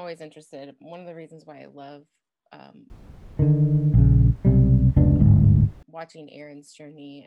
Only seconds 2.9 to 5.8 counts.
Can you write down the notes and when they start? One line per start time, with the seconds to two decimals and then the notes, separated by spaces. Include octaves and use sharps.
3.39 D3 D#3
3.94 A#1 C#3
4.45 B1 C3 G3
4.96 F1 C#2 B2 D4
5.19 D1 G1 G#2